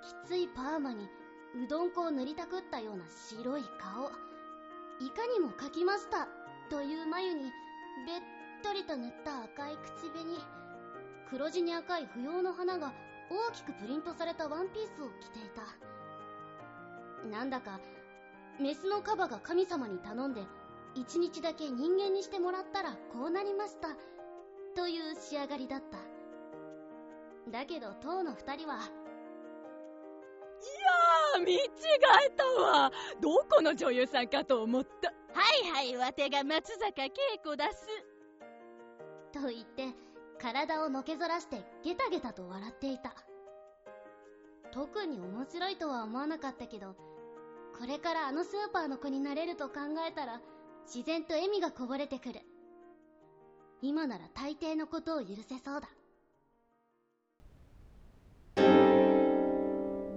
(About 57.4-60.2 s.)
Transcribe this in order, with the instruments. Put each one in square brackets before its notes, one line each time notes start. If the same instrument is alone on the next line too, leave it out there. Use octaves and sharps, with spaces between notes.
[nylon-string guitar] G3 C4 C#4 D#4 A4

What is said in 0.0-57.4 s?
きついパーマに、うどん粉を塗りたくったような白い顔。いかにも描きましたという眉に、べっとりと塗った赤い口紅。黒地に赤い不要の花が大きくプリントされたワンピースを着ていた。なんだか、メスのカバが神様に頼んで、一日だけ人間にしてもらったらこうなりました。という仕上がりだった。だけど、当の二人は、いやー、見違えたわ。どこの女優さんかと思った。はいはい、わてが松坂恵子だす。と言って、体をのけぞらしてゲタゲタと笑っていた。特に面白いとは思わなかったけど、これからあのスーパーの子になれると考えたら、自然と笑みがこぼれてくる。今なら大抵のことを許せそうだ。